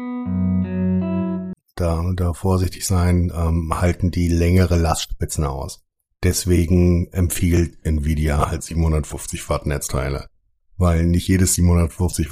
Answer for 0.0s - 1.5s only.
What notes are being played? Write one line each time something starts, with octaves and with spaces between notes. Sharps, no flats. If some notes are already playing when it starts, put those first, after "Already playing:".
Already playing: B3
F#2
F#3
E4